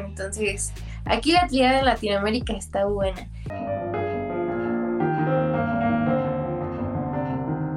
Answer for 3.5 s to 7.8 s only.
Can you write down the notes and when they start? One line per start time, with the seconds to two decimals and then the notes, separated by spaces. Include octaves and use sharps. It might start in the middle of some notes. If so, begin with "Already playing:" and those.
Already playing: G2 D#5
3.59 G#1
3.67 D5
3.77 F3
3.94 G2 G#4
4.13 G1
4.30 F3
4.48 A#2
4.65 A#1
4.83 F3
5.00 D#3 G4
5.18 D#3
5.27 C4
5.36 D#2
5.54 G2 A#3
5.71 G#1
5.81 A#3
5.89 D#3
6.06 D3 C4
6.25 D#2
6.41 F3
6.60 F2
6.77 G1
6.95 D3
7.12 C3 D4
7.30 C2
7.48 D#3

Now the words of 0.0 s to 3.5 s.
Entonces, aquí la tirada en Latinoamérica está buena.